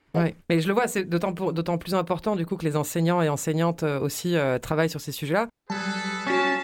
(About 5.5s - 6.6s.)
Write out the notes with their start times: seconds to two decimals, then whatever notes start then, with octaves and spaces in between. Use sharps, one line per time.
5.70 F#3 G3 G#4 A4 B4 A5
6.27 C#4 F#4 F5 A5 C#6 B6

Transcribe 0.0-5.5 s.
Ouais. Mais je le vois, c'est d'autant plus important du coup que les enseignants et enseignantes euh, aussi euh, travaillent sur ces sujets-là.